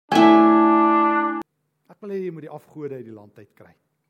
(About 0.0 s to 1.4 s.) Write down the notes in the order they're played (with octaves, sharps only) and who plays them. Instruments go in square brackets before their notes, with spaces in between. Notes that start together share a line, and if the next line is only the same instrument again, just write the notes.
[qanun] A3 E4 [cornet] D4 [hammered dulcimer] G#5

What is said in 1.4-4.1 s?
ek wil hê jy moet die afgode uit die land uit kry.